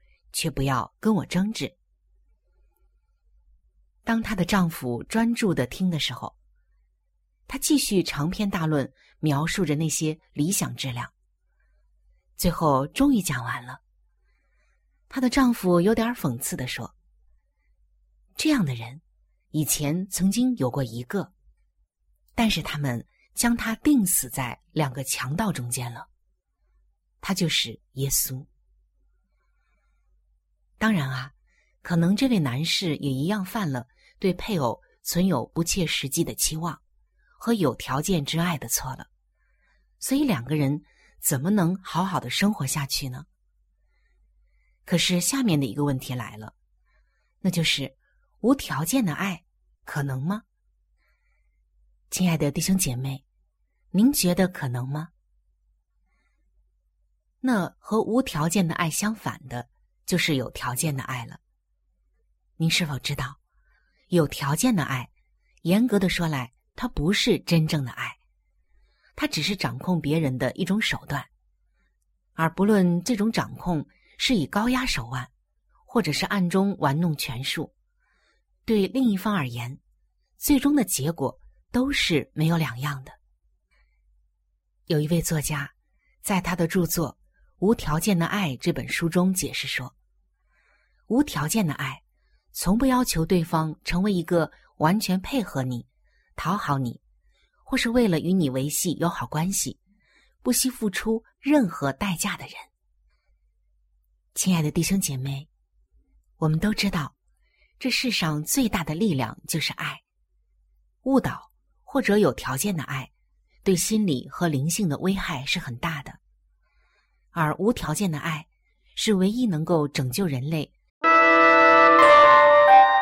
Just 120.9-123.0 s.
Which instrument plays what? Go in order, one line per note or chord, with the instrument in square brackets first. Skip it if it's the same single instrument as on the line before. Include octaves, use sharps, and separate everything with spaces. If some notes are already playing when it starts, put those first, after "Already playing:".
[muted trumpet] D4 [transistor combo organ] E4 B4 E5
[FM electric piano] D5 C6 [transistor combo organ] A#5
[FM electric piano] G5